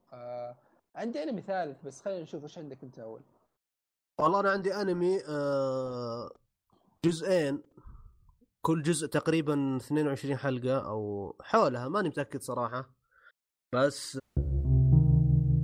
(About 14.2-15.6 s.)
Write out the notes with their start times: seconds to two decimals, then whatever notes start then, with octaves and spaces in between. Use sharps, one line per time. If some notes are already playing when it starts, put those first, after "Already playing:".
14.37 C#2
14.65 C3
14.93 D#3